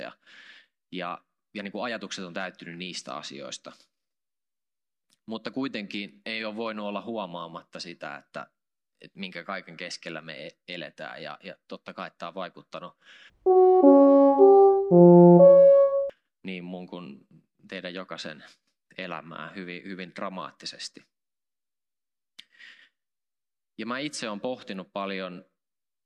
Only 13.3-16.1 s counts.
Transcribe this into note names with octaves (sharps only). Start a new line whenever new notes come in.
F#4
C#4
G4
F3
C#5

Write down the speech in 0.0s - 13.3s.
Ja, ja, ja niin kuin ajatukset on täyttynyt niistä asioista. Mutta kuitenkin ei ole voinut olla huomaamatta sitä, että, että minkä kaiken keskellä me e-, eletään. Ja, ja totta kai tämä on vaikuttanut